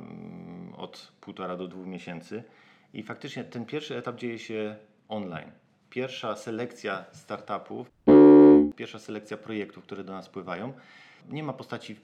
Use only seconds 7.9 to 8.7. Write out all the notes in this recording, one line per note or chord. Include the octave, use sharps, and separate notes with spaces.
D2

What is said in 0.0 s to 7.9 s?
mm, od półtora do dwóch miesięcy. I faktycznie ten pierwszy etap dzieje się online. Pierwsza selekcja startupów,